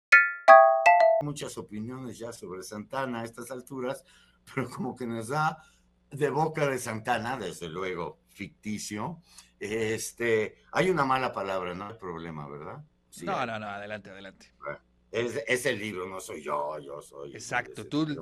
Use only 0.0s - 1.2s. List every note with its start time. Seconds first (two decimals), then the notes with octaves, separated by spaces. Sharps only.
0.12 F6 A6 B6 C#7 D#7
0.48 E5 G5 C#6 D#6 G#6
0.86 F5 A5 B6 E7
1.00 E5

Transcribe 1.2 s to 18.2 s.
muchas opiniones ya sobre Santana a estas alturas, pero como que nos da de Boca de Santana, desde luego, ficticio. Este, hay una mala palabra, no hay problema, ¿verdad? No, no, no, adelante, adelante. Es, el libro, no soy yo, yo soy. Exacto, tú